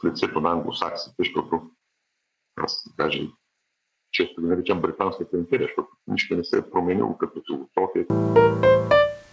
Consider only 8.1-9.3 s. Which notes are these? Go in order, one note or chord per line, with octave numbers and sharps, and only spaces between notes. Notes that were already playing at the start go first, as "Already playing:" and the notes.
Already playing: A2 E3 G3
A#4
C5
D5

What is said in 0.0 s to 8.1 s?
лицето на англосаксите, защото аз даже често ги наричам Британската империя, защото нищо не се е променило като философия,